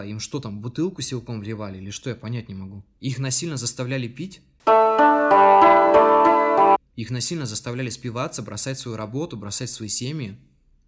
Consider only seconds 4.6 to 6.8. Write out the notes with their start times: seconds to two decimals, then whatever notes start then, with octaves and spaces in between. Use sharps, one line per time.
4.67 A3 E5
4.98 D4
5.31 G3
5.61 E4
5.94 A3 D5
6.25 E4
6.57 G3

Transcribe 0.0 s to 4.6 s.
Им что там, бутылку силком вливали или что, я понять не могу. Их насильно заставляли пить,